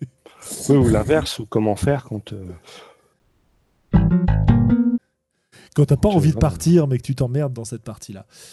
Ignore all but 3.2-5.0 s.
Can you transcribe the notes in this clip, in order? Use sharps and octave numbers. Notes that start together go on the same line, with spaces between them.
G#1 E3 G3
F3 F#3
G#1
G1 A#2 G3 A#3
A#3 B3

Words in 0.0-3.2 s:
oui, ou l'inverse, ou comment faire quand. Euh,